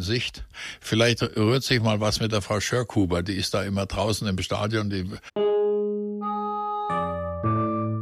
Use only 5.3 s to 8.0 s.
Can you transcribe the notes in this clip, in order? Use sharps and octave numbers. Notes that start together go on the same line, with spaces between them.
G#3
G#4
F2 D5
A2 D5